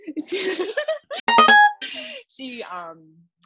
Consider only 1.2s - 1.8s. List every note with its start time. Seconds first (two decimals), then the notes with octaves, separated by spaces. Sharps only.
1.28 A#5
1.38 D#5
1.48 G#5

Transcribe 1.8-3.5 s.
she um